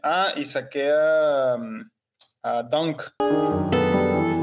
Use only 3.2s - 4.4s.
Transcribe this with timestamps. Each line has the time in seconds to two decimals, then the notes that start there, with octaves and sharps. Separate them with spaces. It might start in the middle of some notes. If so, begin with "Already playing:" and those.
Already playing: D4 G#4
3.30 D#3
3.51 F#2
3.72 B3 A4
3.93 G3
4.14 E3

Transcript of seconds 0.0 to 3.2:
Ah, y saqué a, a Dunk